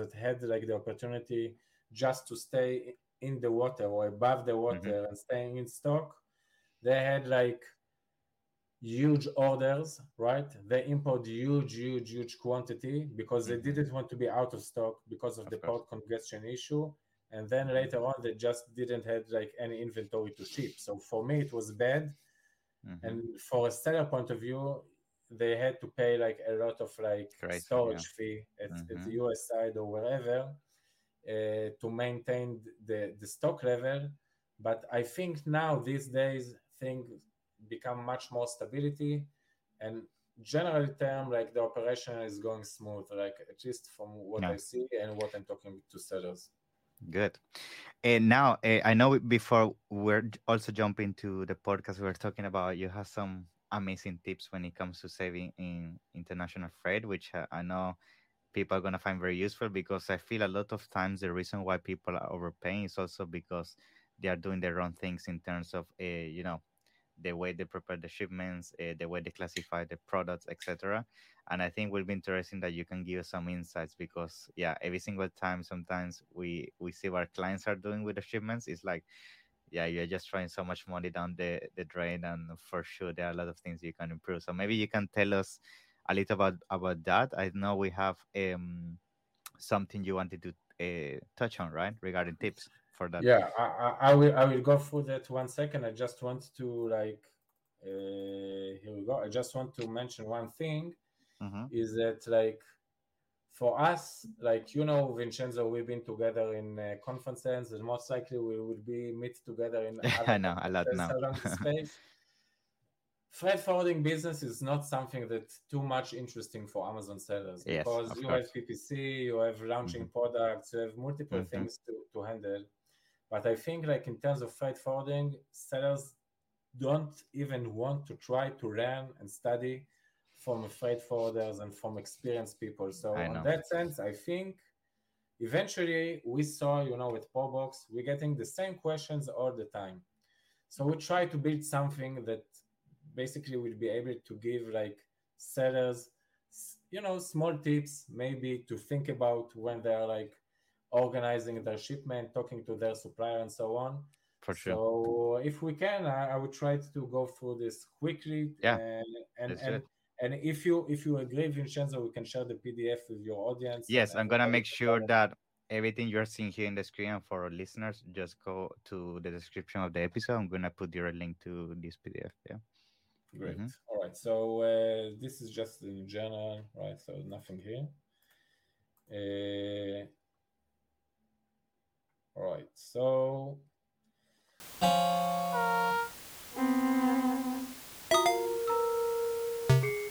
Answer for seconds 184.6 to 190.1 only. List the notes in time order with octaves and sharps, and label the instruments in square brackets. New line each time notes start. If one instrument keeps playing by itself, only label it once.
[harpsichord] F3 C#4
[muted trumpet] A#4
[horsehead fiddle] B3 C4
[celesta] F4 F#4 A#5 [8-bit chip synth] E5 D#6
[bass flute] A#4 [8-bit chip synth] F5
[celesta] B4 A#5 E6
[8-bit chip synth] C3
[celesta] G#4 C7 C#7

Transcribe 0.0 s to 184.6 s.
that had like the opportunity just to stay in the water or above the water mm-hmm. and staying in stock, they had like huge orders, right? They import huge, huge, huge quantity because mm-hmm. they didn't want to be out of stock because of, of the course. port congestion issue. And then later on, they just didn't have like any inventory to ship. So for me, it was bad. Mm-hmm. And for a seller point of view, they had to pay like a lot of like storage yeah. fee at, mm-hmm. at, the US side or wherever uh, to maintain the, the stock level. But I think now these days things become much more stability. And generally term like the operation is going smooth like at least from what yeah. i see and what i'm talking to sellers good. And now uh, i know before we're also jumping to the podcast we're talking about you have some amazing tips when it comes to saving in international freight which uh, i know people are going to find very useful because i feel a lot of times the reason why people are overpaying is also because they are doing their own things in terms of uh, you know the way they prepare the shipments, uh, the way they classify the products, etc. And I think will be interesting that you can give us some insights because yeah, every single time sometimes we we see what clients are doing with the shipments, it's like yeah, you're just throwing so much money down the, the drain and for sure there are a lot of things you can improve. So maybe you can tell us a little about about that. I know we have um something you wanted to uh, touch on, right? Regarding tips for that. Yeah, I, I, will. I will go through that one second. I just want to like. Uh, here we go. I just want to mention one thing. Mm-hmm. Is that like for us, like you know, Vincenzo, we've been together in uh, conferences, and most likely we will be meet together in. I know a lot now. space. Freight forwarding business is not something that's too much interesting for Amazon sellers yes, because you course. have PPC, you have launching mm-hmm. products, you have multiple mm-hmm. things to, to handle. But I think, like in terms of freight forwarding, sellers don't even want to try to learn and study from freight forwarders and from experienced people. So, in that sense, I think eventually we saw, you know, with Proboxx, we're getting the same questions all the time. So, we try to build something that basically will be able to give like sellers, you know, small tips maybe to think about when they're like organizing their shipment, talking to their supplier, and so on. For sure. So if we can, I, I would try to go through this quickly. Yeah. Uh, and and, and, and, if you if you agree, Vincenzo, we can share the PDF with your audience. Yes, I'm gonna make sure that everything you're seeing here in the screen and for our listeners, just go to the description of the episode. I'm gonna put your link to this PDF. Yeah. Great. Mm-hmm. All right. So uh, this is just in general, right? So nothing here. Uh, all right, so